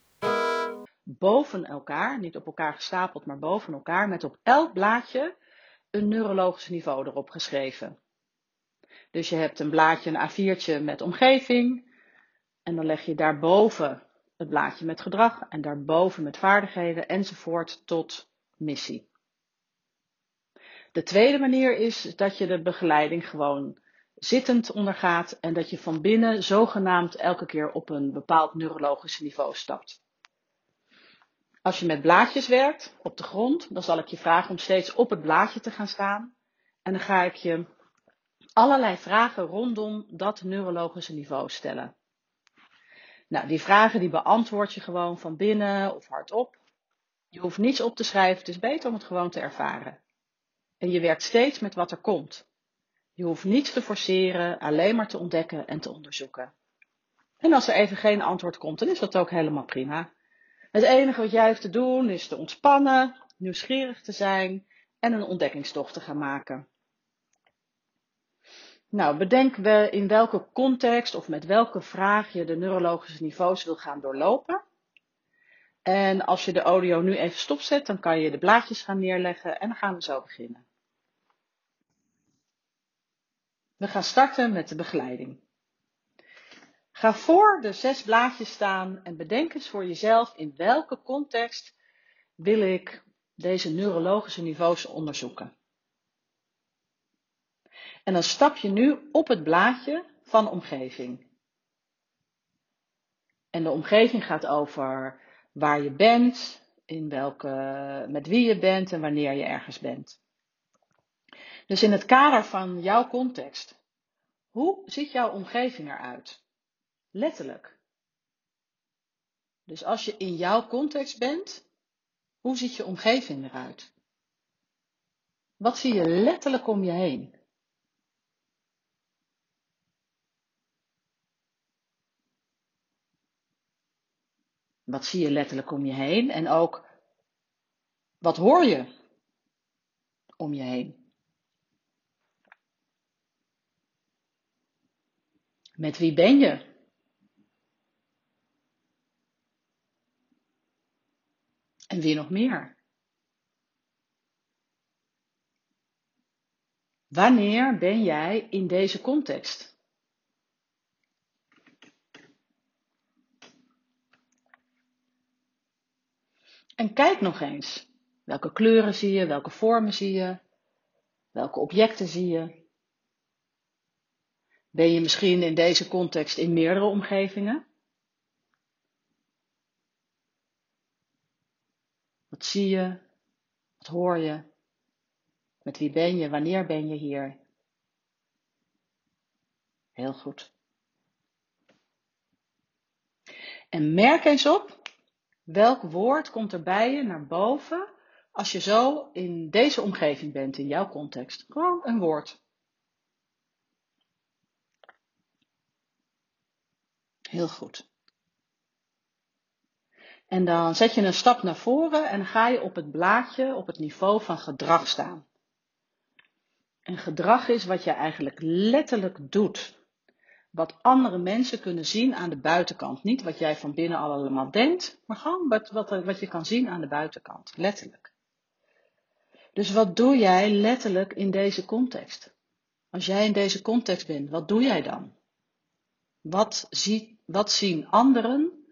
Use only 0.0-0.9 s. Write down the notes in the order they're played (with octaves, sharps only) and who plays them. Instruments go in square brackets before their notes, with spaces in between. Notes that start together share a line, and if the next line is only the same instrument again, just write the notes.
[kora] G#3 B3 [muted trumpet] E4 [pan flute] A#4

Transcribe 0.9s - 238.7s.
boven elkaar, niet op elkaar gestapeld, maar boven elkaar, met op elk blaadje een neurologisch niveau erop geschreven. Dus je hebt een blaadje, een A4'tje met omgeving, en dan leg je daarboven het blaadje met gedrag en daarboven met vaardigheden enzovoort tot missie. De tweede manier is dat je de begeleiding gewoon zittend ondergaat en dat je van binnen zogenaamd elke keer op een bepaald neurologisch niveau stapt. Als je met blaadjes werkt op de grond, dan zal ik je vragen om steeds op het blaadje te gaan staan. En dan ga ik je allerlei vragen rondom dat neurologische niveau stellen. Nou, die vragen die beantwoord je gewoon van binnen of hardop. Je hoeft niets op te schrijven, het is beter om het gewoon te ervaren. En je werkt steeds met wat er komt. Je hoeft niets te forceren, alleen maar te ontdekken en te onderzoeken. En als er even geen antwoord komt, dan is dat ook helemaal prima. Het enige wat jij hoeft te doen is te ontspannen, nieuwsgierig te zijn en een ontdekkingstocht te gaan maken. Nou, bedenk we in welke context of met welke vraag je de neurologische niveaus wil gaan doorlopen. En als je de audio nu even stopzet, dan kan je de blaadjes gaan neerleggen en dan gaan we zo beginnen. We gaan starten met de begeleiding. Ga voor de zes blaadjes staan en bedenk eens voor jezelf in welke context wil ik deze neurologische niveaus onderzoeken. En dan stap je nu op het blaadje van omgeving. En de omgeving gaat over waar je bent, in welke, met wie je bent en wanneer je ergens bent. Dus in het kader van jouw context, hoe ziet jouw omgeving eruit? Letterlijk. Dus als je in jouw context bent, hoe ziet je omgeving eruit? Wat zie je letterlijk om je heen? Wat zie je letterlijk om je heen? En ook, wat hoor je om je heen? Met wie ben je? En wie nog meer? Wanneer ben jij in deze context? En kijk nog eens. Welke kleuren zie je? Welke vormen zie je? Welke objecten zie je? Ben je misschien in deze context in meerdere omgevingen? Wat zie je? Wat hoor je? Met wie ben je? Wanneer ben je hier? Heel goed. En merk eens op, welk woord komt er bij je naar boven als je zo in deze omgeving bent, in jouw context. Gewoon een woord. Heel goed. En dan zet je een stap naar voren en ga je op het blaadje op het niveau van gedrag staan. En gedrag is wat je eigenlijk letterlijk doet. Wat andere mensen kunnen zien aan de buitenkant. Niet wat jij van binnen allemaal denkt, maar gewoon wat, wat, je kan zien aan de buitenkant. Letterlijk. Dus wat doe jij letterlijk in deze context? Als jij in deze context bent, wat doe jij dan? Wat, wat zien anderen